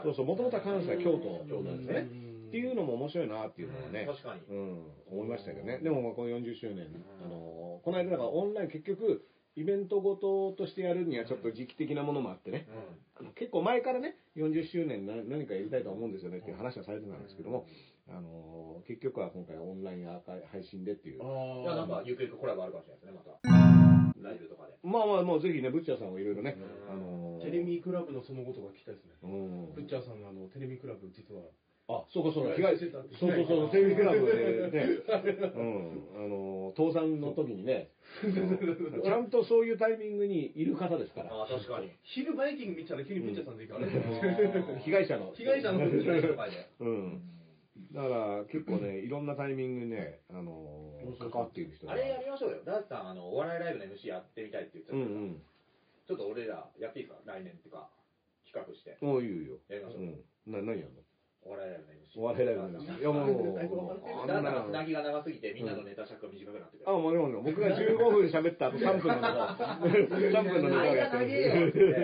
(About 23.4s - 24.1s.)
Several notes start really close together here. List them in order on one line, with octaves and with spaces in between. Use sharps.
B3 B2 F3 G#2 D#3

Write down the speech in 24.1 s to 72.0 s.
ライブとかで。まあまあ、もうぜひね、ブッチャーさんをいろいろね、うんあのテレミクラブのその後とか聞きたいですね。うん。ブッチャーさんのあのテレビクラブ実はあ、そうかそうか、被被害、害そうそうそう、テレビクラブでね、うん、あの、倒産の時にね、ちゃんとそういうタイミングにいる方ですから、ああ、確かに。昼バイキング見てたら急にブッチャーさんでいいから、被害者の。被害者のとかで。うん。だから結構ね、いろんなタイミングにね、あの、関わっている人があれやりましょうよ。ダーツさん、あの、お笑いライブの MC やってみたいって言ってたうんからうん。ちょっと俺らやっていいですか？来年っていうか、企画して。もういいよ。やりましょううん。な、何やんの？お笑いライブの MC。お笑いライブの MC いやもう あんなダーツさんがつなぎが長すぎて、みんなのネタ尺が短くなってくる。あ、もちろん、僕が15分喋った後3分のネタ、3分のネタをやって間長えよって